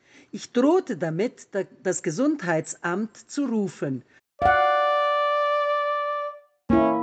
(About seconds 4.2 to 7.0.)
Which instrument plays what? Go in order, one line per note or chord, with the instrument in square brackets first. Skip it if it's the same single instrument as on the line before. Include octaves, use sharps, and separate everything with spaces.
[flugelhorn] D5 [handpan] F5 F#5
[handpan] A#3 E4 [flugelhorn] C#4